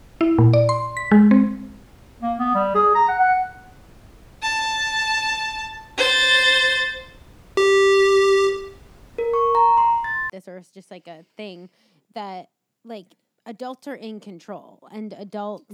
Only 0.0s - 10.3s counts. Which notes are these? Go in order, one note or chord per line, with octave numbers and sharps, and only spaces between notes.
E4
A#2
D5
C6
B6
G#3
C4
A#3
B3
G3
G#4
A#5
F#5
F#5
A5
C5 A6
G4
A#4
C#6
A#5
C6
A6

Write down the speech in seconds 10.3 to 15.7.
this or it's just like a thing that like adults are in control and adults